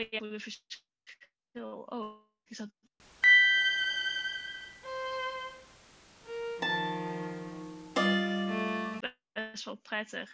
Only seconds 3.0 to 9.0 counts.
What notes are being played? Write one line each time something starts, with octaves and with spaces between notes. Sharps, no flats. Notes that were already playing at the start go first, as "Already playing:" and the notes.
G6 B6
C5
A#4
D#3 F3 A5
G3 F4 D5 D#5
A3